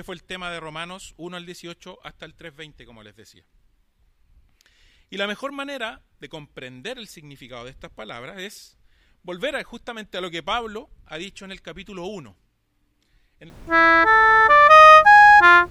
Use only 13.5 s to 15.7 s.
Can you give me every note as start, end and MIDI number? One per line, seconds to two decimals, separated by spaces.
13.70 14.02 64
14.05 14.48 69
14.49 14.68 74
14.69 14.98 75
15.06 15.41 80
15.42 15.59 65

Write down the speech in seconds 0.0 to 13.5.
fue el tema de Romanos 1 al 18 hasta el 3.20, como les decía. Y la mejor manera de comprender el significado de estas palabras es volver justamente a lo que Pablo ha dicho en el capítulo 1, en